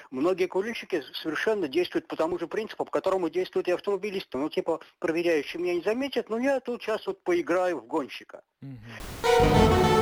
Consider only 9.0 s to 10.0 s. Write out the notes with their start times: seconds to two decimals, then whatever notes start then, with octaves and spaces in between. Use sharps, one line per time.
9.24 A#4 B4 F#5
9.39 G#1 D#3
9.54 F2 A3 A4
9.71 F#4
9.84 A4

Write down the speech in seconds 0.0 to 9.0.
Многие курильщики совершенно действуют по тому же принципу, по которому действуют и автомобилисты. Ну, типа, проверяющие меня не заметят, но я тут сейчас вот поиграю в гонщика. Угу.